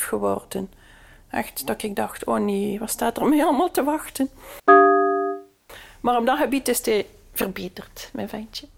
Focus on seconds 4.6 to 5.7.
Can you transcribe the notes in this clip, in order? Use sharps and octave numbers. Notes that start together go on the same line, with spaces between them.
D4 G4 F5 D#6 G#6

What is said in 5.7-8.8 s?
Maar op dat gebied is hij verbeterd, mijn ventje.